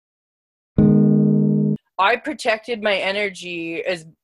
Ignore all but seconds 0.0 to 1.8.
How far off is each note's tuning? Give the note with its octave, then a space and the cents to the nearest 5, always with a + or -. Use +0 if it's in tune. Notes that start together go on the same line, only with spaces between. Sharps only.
D#3 -35 G#3 +0 B3 -15